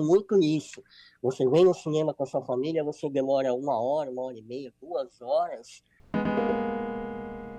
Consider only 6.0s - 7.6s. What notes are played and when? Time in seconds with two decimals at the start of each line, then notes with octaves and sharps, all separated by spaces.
6.14 G#3 B3
6.25 G#3 B3
6.37 A#3
6.49 A#3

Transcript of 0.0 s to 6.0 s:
muito nisso. Você vem no cinema com a sua família, você demora uma hora, uma hora e meia, duas horas